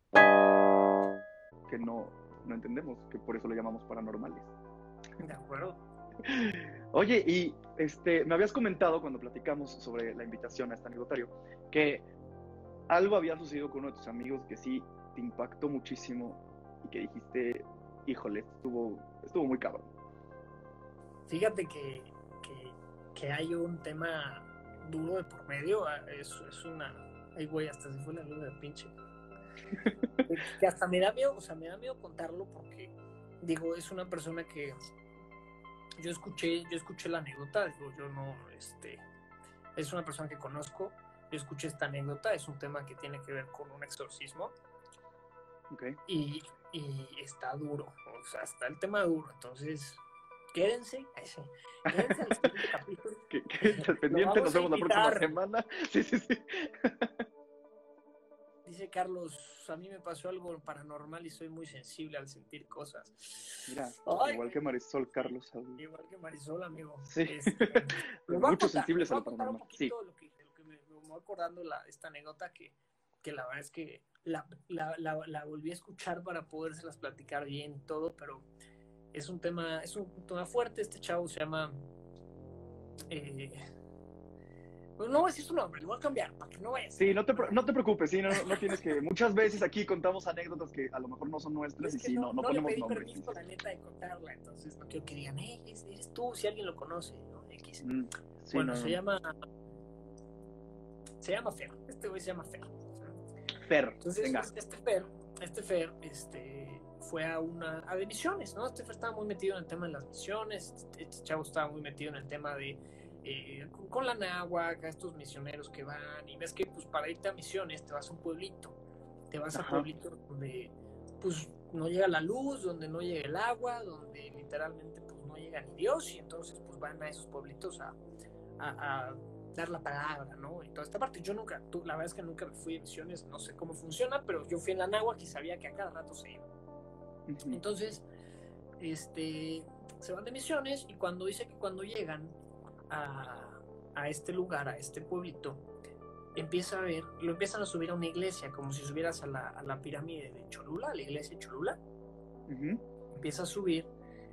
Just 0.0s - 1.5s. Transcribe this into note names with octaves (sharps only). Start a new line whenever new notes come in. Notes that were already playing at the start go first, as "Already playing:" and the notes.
G2 D#5 G#5 G#6 B6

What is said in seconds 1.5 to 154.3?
que no, no entendemos, que por eso le llamamos paranormales. De acuerdo. Oye, y este, me habías comentado cuando platicamos sobre la invitación a este anecdotario que algo había sucedido con uno de tus amigos que sí te impactó muchísimo y que dijiste, híjole, estuvo, estuvo muy cabrón. Fíjate que, que, hay un tema duro de por medio, ah, es, es una... Ay, güey, hasta se fue la luz del pinche que hasta me da miedo, o sea, me da miedo contarlo porque, digo, es una persona que yo escuché, yo escuché la anécdota, digo, yo no, este, es una persona que conozco, yo escuché esta anécdota, es un tema que tiene que ver con un exorcismo. Y, y está duro, o sea, está el tema duro, entonces quédense, quédense al capítulo. Quédense al pendiente, nos vemos la próxima semana. Sí, sí, sí. Dice Carlos, a mí me pasó algo paranormal y soy muy sensible al sentir cosas. Mira, igual que Marisol, Carlos. Igual que Marisol, amigo. Sí. Este, Muchos sensibles al paranormal. Sí. Lo que, lo que me, me voy acordando la, esta anécdota que, que la verdad es que la, la, la, volví a escuchar para podérselas platicar bien todo, pero es un tema, es un tema fuerte. Este chavo se llama eh, Pues no voy a decir su nombre, le voy a cambiar para que no vayas. Sí, no te, no te preocupes, sí, no, no, tienes que. Muchas veces aquí contamos anécdotas que a lo mejor no son nuestras y sí, no, no, ponemos le pedí nombres. permiso, la neta, de contarla, entonces no quiero que digan, hey, eres tú, si alguien lo conoce, ¿no? X. Mm, sí, bueno, no, se no. llama. Se llama Fer. Este güey se llama Fer. Fer, Entonces, venga. este Fer, este Fer, este, fue a una a de misiones, ¿no? Este estaba muy metido en el tema de las misiones, este, chavo estaba muy metido en el tema de eh, con, con la náhuac, a estos misioneros que van, y ves que pues para irte a misiones te vas a un pueblito, te vas a Ajá. pueblitos donde pues no llega la luz, donde no llega el agua, donde literalmente pues no llega ni Dios, y entonces pues van a esos pueblitos a, a- a dar la palabra, ¿no? Y toda esta parte. Yo nunca, tú, la verdad es que nunca me fui a misiones, no sé cómo funciona, pero yo fui en la náhuac y sabía que a cada rato se iba. Entonces, este, se van de misiones y cuando dice que cuando llegan a, a este lugar, a este pueblito, empieza a ver, lo empiezan a subir a una iglesia, como si subieras a la, a la pirámide de Cholula, a la iglesia de Cholula, empieza a subir